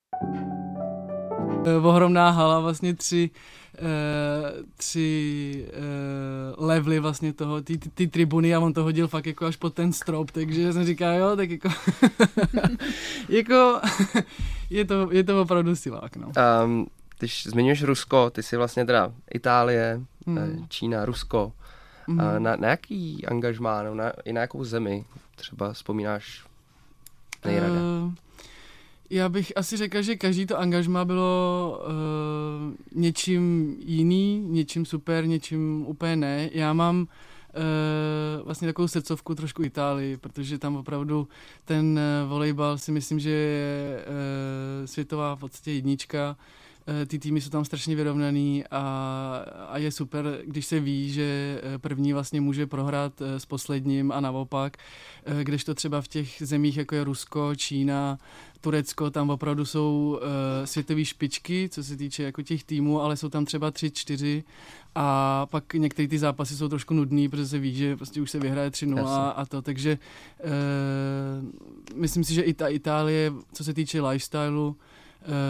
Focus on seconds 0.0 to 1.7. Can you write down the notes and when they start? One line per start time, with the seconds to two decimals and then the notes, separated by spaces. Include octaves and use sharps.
0.13 F#5
0.21 F#2 D3 F#3 G5
0.42 G5
0.51 F#5
0.75 D5
0.80 E5
1.09 D5
1.31 A4
1.38 A2 E3 G3 B4
1.48 D4